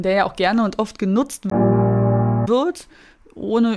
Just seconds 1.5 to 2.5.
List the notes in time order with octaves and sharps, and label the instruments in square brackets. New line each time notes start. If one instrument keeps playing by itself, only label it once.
[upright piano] A#1 A#2 G3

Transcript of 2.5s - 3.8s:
wird, ohne